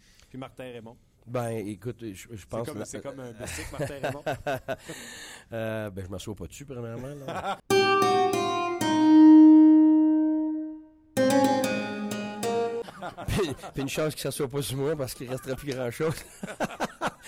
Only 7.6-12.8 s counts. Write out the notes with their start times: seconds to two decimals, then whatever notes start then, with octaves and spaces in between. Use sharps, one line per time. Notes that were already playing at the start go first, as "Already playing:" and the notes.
7.70 G4
8.02 F#4
8.33 F4
8.81 D#4
11.17 C4
11.30 C#4
11.44 C4
11.64 G#3
12.11 G#3
12.43 A#3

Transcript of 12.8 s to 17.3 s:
puis, une chance qu'il s'assoit pas sur moi parce qu'il resterait plus grand-chose.